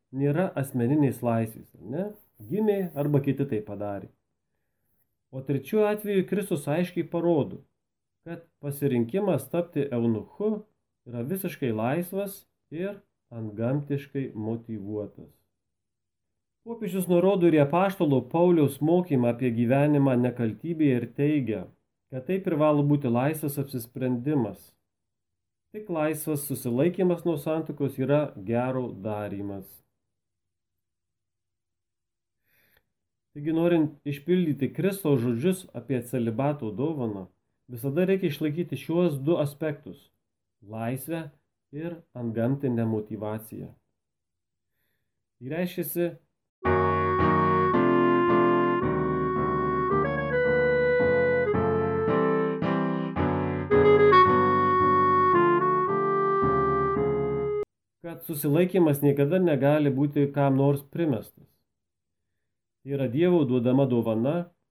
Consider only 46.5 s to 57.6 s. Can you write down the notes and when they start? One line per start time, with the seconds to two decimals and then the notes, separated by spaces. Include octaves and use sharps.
46.65 F#2 D#3 F#3 A#3 D#4 F#4
47.19 F#2 D#3 F#3 A#3 D#4
47.73 C3 F3 A3 D4 F4
48.27 C3 F3 A3 D4
48.82 D2 C3 D#3 G3 C4 F#4
49.36 D2 C3 D#3 G3 C4
49.90 D2 D3 F3 A#3 G4
50.04 C#5
50.18 C#5
50.31 B4
50.44 D2 D3 F3 A#3
50.99 F#2 C#3 F3 A3
51.46 G#4
51.53 F#2 C#3 F3 A3 A4
52.08 E3 G3 C4
52.62 E3 G3 C4
53.16 F#2 D3 F#3 B3
53.71 F#2 D3 F#3 B3 G#4
53.84 G#4
53.98 G#4
54.12 F#4
54.24 G2 D3 F#3 B3 F#4
54.79 G2 D3 F#3 B3
55.33 D3 F3 A3 F4
55.61 F#4
55.87 D3 F3 A3 G4
56.42 D2 C#3 F3
56.96 D2 C#3 F3 G#4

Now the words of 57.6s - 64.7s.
kad susilaikimas niekada negali būti kam nors primestas yra Dievo duodama dovana,